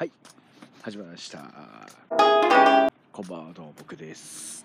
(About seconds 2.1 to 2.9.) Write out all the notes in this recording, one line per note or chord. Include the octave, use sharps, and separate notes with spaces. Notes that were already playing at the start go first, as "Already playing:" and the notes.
Already playing: C3 E3 A#3
G#4
F4
E3 G#3 C#4 G4
G4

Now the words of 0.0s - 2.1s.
はい。始まりました。